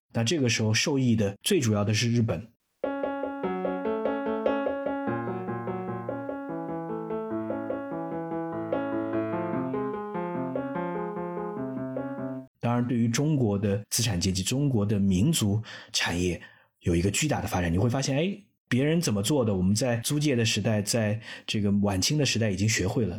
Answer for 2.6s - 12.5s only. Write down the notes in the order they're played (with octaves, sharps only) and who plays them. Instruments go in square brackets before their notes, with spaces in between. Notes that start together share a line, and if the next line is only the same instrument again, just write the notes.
[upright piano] C#4
C#4
C#4
F#3
C#4
A3
C#4
A3
C#4
C#4
C#4
A#2
F#3
A#2
F#3
A#2
C#4
C#4
E3
E3
A3
A3
A2
C#4
C#4
E3
E3
E3
A2
C#4
A2
A2
F3
C3
G#3
G#3
F3
C3
C#4
F3
G#3
F3
G#3
C3
C3
C#4
C3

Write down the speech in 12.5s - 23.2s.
当然，对于中国的资产阶级、中国的民族产业有一个巨大的发展。你会发现，哎，别人怎么做的，我们在租界的时代，在这个晚清的时代已经学会了。